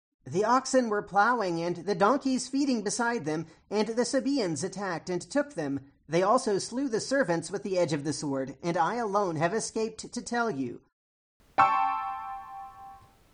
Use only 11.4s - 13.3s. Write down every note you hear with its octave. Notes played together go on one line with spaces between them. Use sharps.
G5 A5 C6 C#6 E6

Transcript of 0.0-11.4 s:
The oxen were plowing and the donkeys feeding beside them, and the Sabaeans attacked and took them. They also slew the servants with the edge of the sword, and I alone have escaped to tell you.